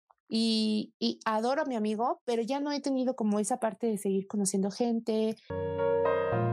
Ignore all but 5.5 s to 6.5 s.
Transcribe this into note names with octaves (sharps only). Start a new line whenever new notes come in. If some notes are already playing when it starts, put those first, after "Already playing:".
Already playing: F#2 D#3 F#3 C#4 A#4 C#5
A#4 C#5
C5 D#5
A#2 F3 G#3 F4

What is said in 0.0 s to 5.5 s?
Y, y, adoro a mi amigo, pero ya no he tenido como esa parte de seguir conociendo gente